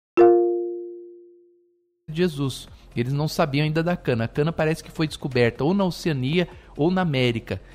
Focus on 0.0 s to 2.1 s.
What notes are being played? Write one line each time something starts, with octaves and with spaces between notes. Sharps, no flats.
F4 A#4 F5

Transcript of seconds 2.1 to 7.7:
de Jesus. Eles não sabiam ainda da cana. A cana parece que foi descoberta ou na Oceania ou na América.